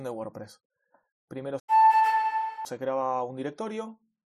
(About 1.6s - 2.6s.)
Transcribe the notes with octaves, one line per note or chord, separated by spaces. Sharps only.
A5
A5
A5